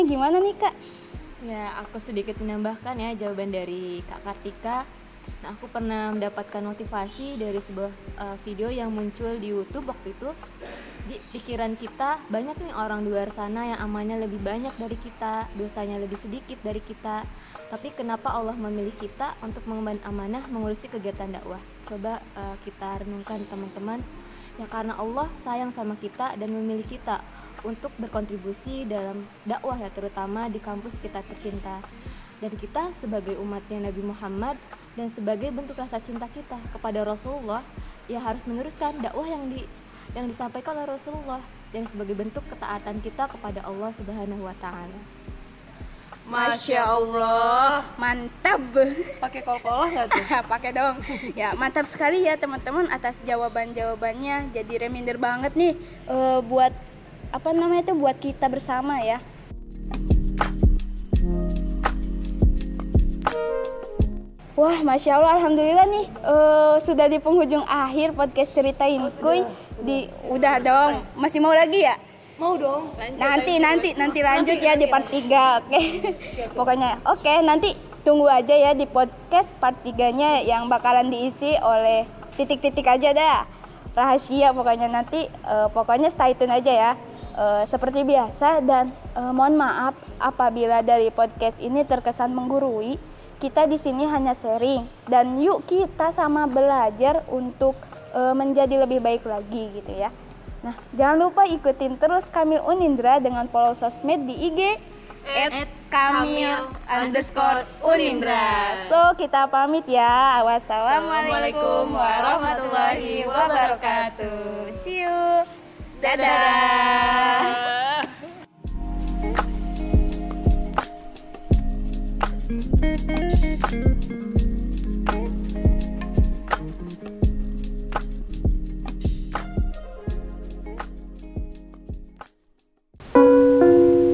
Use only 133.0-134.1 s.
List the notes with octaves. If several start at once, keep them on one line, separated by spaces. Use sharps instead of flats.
C#4 B4
F4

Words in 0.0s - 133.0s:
gimana nih Kak? Ya, aku sedikit menambahkan ya jawaban dari Kak Kartika. Nah, aku pernah mendapatkan motivasi dari sebuah uh, video yang muncul di YouTube waktu itu. Di pikiran kita, banyak nih orang di luar sana yang amalnya lebih banyak dari kita, dosanya lebih sedikit dari kita. Tapi kenapa Allah memilih kita untuk mengemban amanah mengurusi kegiatan dakwah? Coba uh, kita renungkan teman-teman. Ya karena Allah sayang sama kita dan memilih kita untuk berkontribusi dalam dakwah ya terutama di kampus kita tercinta. Dan kita sebagai umatnya Nabi Muhammad dan sebagai bentuk rasa cinta kita kepada Rasulullah ya harus meneruskan dakwah yang di yang disampaikan oleh Rasulullah dan sebagai bentuk ketaatan kita kepada Allah Subhanahu wa taala. Masya Allah, mantap. pakai kol-kolah nggak tuh Pakai dong. Ya mantap sekali ya teman-teman atas jawaban-jawabannya. Jadi reminder banget nih eh, buat apa namanya itu buat kita bersama ya. Wah, masya Allah, alhamdulillah nih eh, sudah di penghujung akhir podcast ceritain kuy. Di udah dong, masih mau lagi ya? Mau dong. Nanti nanti nanti lanjut ya di part 3 oke. Pokoknya oke nanti tunggu aja ya di podcast part 3 nya yang bakalan diisi oleh titik-titik aja dah. Rahasia pokoknya nanti eh, pokoknya stay tune aja ya. Eh, seperti biasa dan eh, mohon maaf apabila dari podcast ini terkesan menggurui. Kita di sini hanya sharing dan yuk kita sama belajar untuk eh, menjadi lebih baik lagi gitu ya Nah, jangan lupa ikutin terus Kamil Unindra dengan follow sosmed di IG at Kamil underscore Unindra. So, kita pamit ya. Wassalamualaikum warahmatullahi wabarakatuh. See you. Dadah.